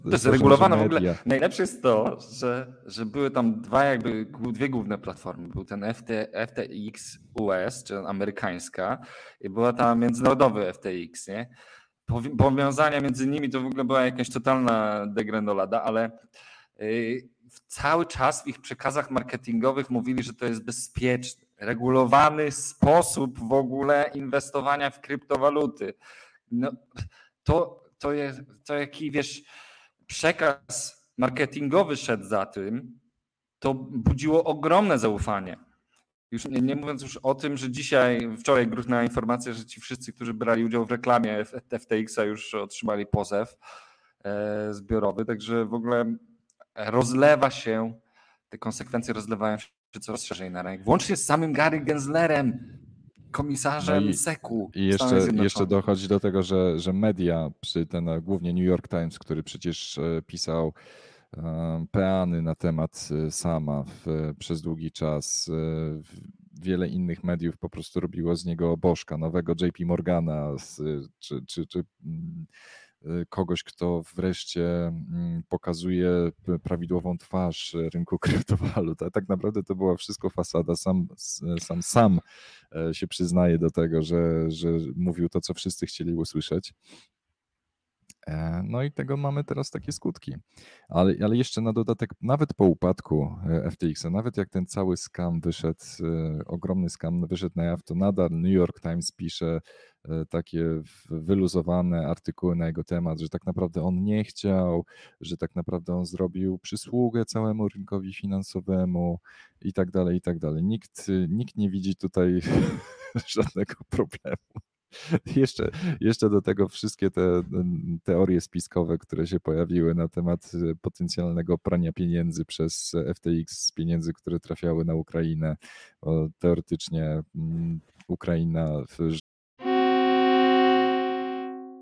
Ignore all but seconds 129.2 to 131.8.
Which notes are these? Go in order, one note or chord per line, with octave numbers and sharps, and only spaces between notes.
C4 F#4